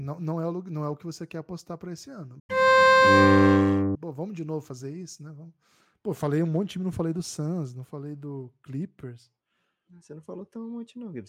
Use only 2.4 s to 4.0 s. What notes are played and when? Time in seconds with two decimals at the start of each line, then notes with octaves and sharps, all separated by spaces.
2.54 C5
3.05 G2